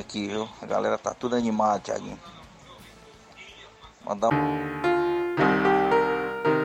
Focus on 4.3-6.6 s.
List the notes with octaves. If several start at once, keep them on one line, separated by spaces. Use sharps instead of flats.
D#2 D3
F4
C2 C3 D#3
G4
A#4
C3 D#3 A#4